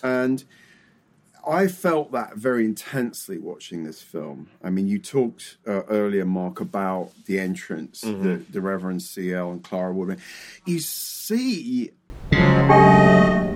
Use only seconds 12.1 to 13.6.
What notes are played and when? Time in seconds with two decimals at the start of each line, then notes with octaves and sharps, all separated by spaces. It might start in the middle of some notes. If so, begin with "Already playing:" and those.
12.32 C#3 F3 F#3 G#3
12.69 D#2 F#3 G#3 A3 D4 G4 D#5 G5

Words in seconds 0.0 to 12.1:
And I felt that very intensely watching this film. I mean, you talked uh, earlier, Mark, about the entrance, the, the Reverend C.L. and Clara Woodman. You see,